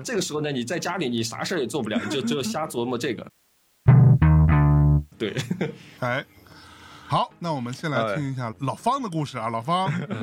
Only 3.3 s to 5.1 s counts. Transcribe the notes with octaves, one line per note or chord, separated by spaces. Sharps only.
B2 D3 F3 G#3
D#2 D#3
D2 D3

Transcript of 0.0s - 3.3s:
这个时候呢，你在家里你啥事儿也做不了，你就 只有瞎琢磨这个。